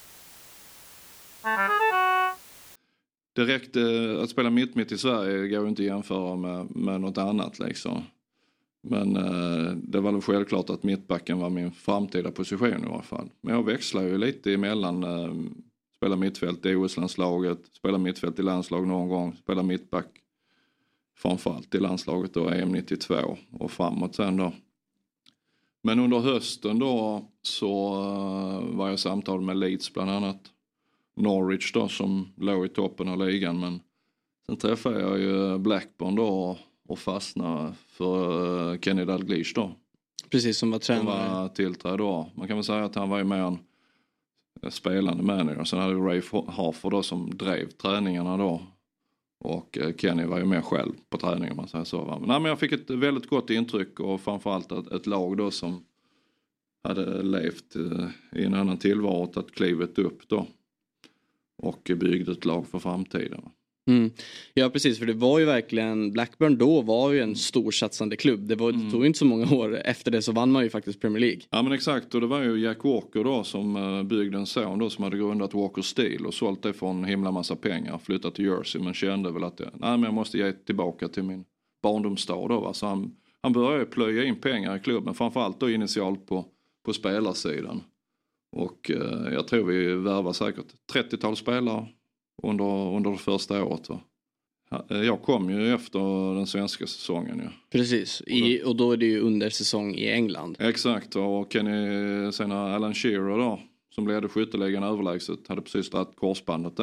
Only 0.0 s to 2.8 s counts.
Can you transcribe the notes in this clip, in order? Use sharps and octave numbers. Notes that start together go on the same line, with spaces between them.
A3
G3
G#4
A4
F#4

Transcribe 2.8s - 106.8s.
direkt eh, att spela mitt mitt i Sverige går ju inte att jämföra med, med något annat liksom. Men eh, det var väl självklart att mittbacken var min framtida position i alla fall. Men jag växlar ju lite emellan. Eh, spela mittfält i OS-landslaget, spela mittfält i landslag någon gång, spela mittback framförallt i landslaget då EM 92 och framåt sen då. Men under hösten då så eh, var jag i samtal med Leeds bland annat. Norwich då som låg i toppen av ligan men sen träffade jag ju Blackburn då och fastnade för eh, Kenny Dalglish då. Precis som var Som tränare. var tillträdd då. Man kan väl säga att han var ju mer en eh, spelande manager. Sen hade vi Ray Harford då som drev träningarna då. Och eh, Kenny var ju med själv på träningen om man säger så. Va? Men, nej, men jag fick ett väldigt gott intryck och framförallt ett, ett lag då som hade levt eh, i en annan tillvaro, tagit klivet upp då. Och byggde ett lag för framtiden. Mm. Ja precis för det var ju verkligen Blackburn då var ju en storsatsande klubb. Det, var, det tog inte så många år efter det så vann man ju faktiskt Premier League. Ja men exakt och det var ju Jack Walker då som uh, byggde en son då som hade grundat Walker Steel och sålt det för en himla massa pengar. Flyttat till Jersey men kände väl att det, nej men jag måste ge tillbaka till min barndomsstad då va. Så han, han började plöja in pengar i klubben framförallt då initialt på, på spelarsidan. Och eh, jag tror vi värvar säkert 30-tal spelare under, under det första året. Va? Ja, eh, Jag kom ju efter den svenska säsongen ju. Precis I, och då är det ju under säsong i England. Exakt och Kenny, sen Alan Shearer då som ledde skytteligan överlägset hade precis dragit korsbandet då.